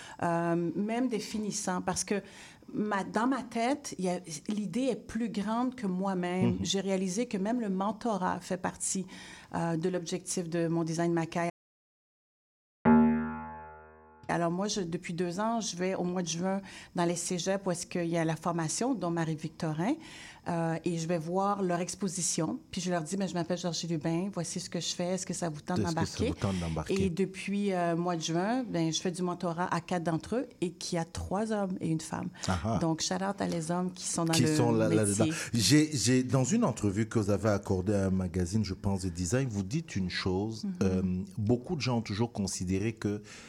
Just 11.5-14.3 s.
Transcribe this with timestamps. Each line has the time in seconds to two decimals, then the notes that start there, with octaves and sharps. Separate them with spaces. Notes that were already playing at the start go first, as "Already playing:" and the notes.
12.85 D#2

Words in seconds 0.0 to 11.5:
euh, même des finissants. Parce que ma- dans ma tête, l'idée est plus grande que moi-même. Mhm. J'ai réalisé que même le mentorat fait partie euh, de l'objectif de mon design Macaille.